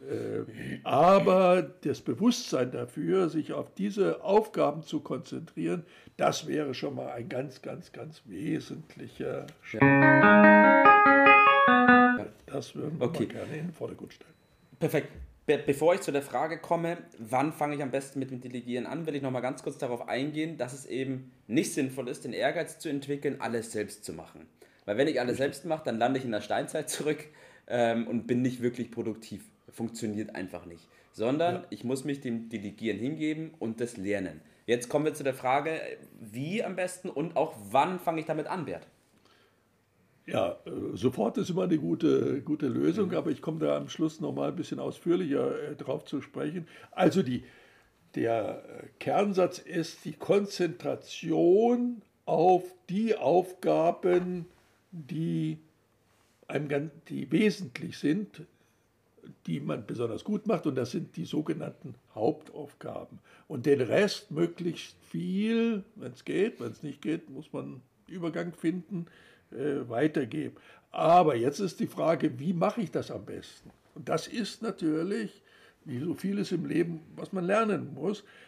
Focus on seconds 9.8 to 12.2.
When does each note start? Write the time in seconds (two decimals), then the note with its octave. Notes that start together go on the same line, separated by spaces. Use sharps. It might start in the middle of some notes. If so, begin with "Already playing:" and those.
9.82 C#3
10.02 D#4
10.23 G#3
10.44 D#4
10.64 C#4
10.85 G#4
11.06 C#4
11.26 G#4
11.47 C#5
11.68 B3
11.88 B3